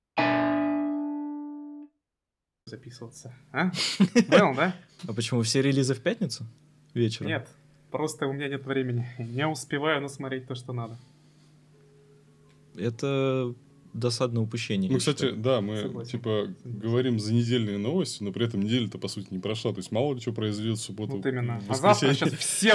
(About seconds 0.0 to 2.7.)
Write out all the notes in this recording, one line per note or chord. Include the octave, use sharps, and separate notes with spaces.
D4 E5 G#5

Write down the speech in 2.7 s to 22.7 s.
записываться. А? Понял, да? А почему все релизы в пятницу? Вечером? Нет. Просто у меня нет времени. Не успеваю насмотреть то, что надо. Это досадное упущение. Ну, я кстати, считаю. да, мы Согласен. типа говорим за недельные новости, но при этом неделя-то по сути не прошла. То есть мало ли что произойдет в субботу. Вот именно. в А завтра сейчас все